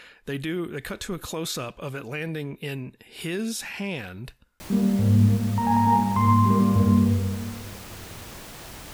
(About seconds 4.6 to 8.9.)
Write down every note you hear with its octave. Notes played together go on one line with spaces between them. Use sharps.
G3 A#3
G#2
G3 A#3
G#2 A#5
G#5
A#5
G3 A#3
G#2 C6
G3 A#3
G2